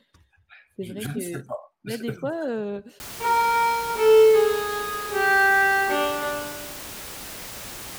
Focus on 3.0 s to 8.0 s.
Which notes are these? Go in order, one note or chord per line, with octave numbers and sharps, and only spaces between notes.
A#4
A4
G#4
G4
D4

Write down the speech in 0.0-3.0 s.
C'est vrai que. Mais des fois, euh,